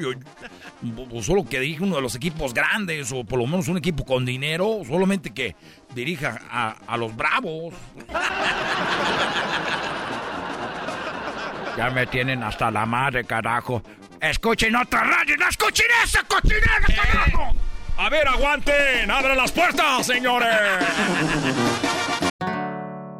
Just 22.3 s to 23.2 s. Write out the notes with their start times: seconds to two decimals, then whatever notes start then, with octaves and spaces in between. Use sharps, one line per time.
22.41 F#3
22.47 A3
22.53 D3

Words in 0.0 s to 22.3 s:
Yo, solo que dirige uno de los equipos grandes, o por lo menos un equipo con dinero, solamente que dirija a, a los bravos. Ya me tienen hasta la madre, carajo. Escuchen otra radio, no escuchen esa cochinera, eh, carajo. A ver, aguanten, abran las puertas, señores.